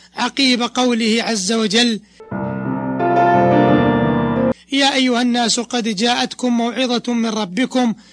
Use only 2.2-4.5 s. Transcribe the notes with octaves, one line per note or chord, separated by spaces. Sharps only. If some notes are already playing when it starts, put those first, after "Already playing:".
Already playing: A4
C2
C3
G3 F4 A4
F4 A4
C2 C4
A#3 D4
E2 A#3 D4
E3
A#3 C4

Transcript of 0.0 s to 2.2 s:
عقيب قوله عز وجل